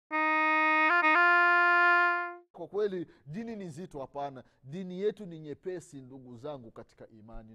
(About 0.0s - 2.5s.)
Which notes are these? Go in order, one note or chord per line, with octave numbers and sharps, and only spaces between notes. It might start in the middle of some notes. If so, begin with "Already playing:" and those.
D#4
F4
D#4
F4